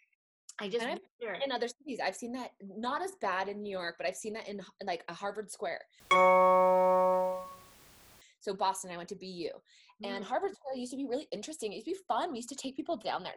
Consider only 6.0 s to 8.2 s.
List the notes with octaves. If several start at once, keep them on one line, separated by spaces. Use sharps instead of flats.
F#3 C#6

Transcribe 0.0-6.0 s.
I just in other cities. I've seen that not as bad in New York, but I've seen that in like a Harvard Square.